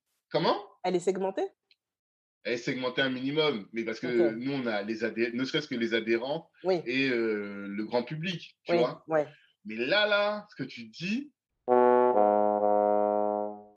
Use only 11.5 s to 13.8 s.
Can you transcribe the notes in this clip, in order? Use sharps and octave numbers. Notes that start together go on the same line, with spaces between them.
B2
G#2
G#2